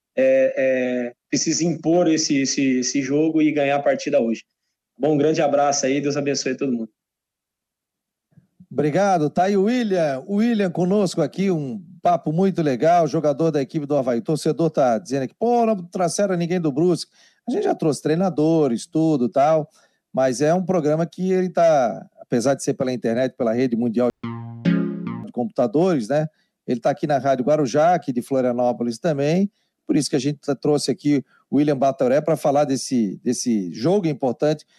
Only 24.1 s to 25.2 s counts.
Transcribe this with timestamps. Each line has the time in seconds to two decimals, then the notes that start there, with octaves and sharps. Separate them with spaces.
24.23 A#2
24.65 F3 G#3 C#4
25.07 A#2